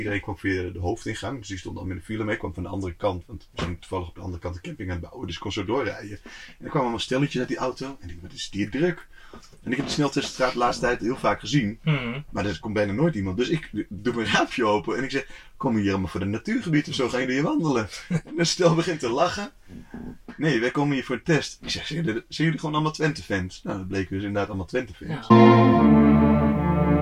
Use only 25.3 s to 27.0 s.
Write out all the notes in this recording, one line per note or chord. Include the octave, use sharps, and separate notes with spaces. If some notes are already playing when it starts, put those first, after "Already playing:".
Already playing: A#2 A3 C4 F4 A#4
D#2 D3 A3
D#2 D3 F3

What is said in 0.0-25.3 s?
Iedereen kwam via de hoofdingang. Dus die stond al met de file mee. Ik kwam van de andere kant. Want we zijn toevallig op de andere kant de camping aan het bouwen. Dus ik kon zo doorrijden. En er kwamen allemaal stelletjes uit die auto. En ik dacht, wat is die druk? En ik heb de snelteststraat de laatste tijd heel vaak gezien. Mhm. Maar er komt bijna nooit iemand. Dus ik doe mijn raampje open. En ik zeg, kom hier allemaal voor de natuurgebied of zo. Gaan jullie hier wandelen? En de stel begint te lachen. Nee, wij komen hier voor een test. Ik zeg, zijn jullie, zijn jullie gewoon allemaal Twente-fans? Nou, dat bleken dus inderdaad allemaal Twente-fans.